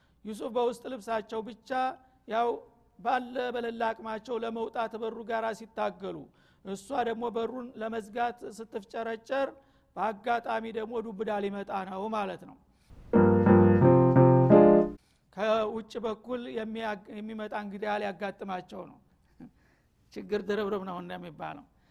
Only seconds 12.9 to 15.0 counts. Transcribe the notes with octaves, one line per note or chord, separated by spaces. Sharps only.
G2 F3 A#3
G2 F3 A#3
C3 F3 C4
C3 F3 C4
F3 G#3 D4 F4 G#4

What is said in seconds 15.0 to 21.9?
ከውጭ በኩል የሚመጣ እንግዲህ ሊያጋጥማቸው ነው። ችግር ድርብርብ ነው እንደሚባለው።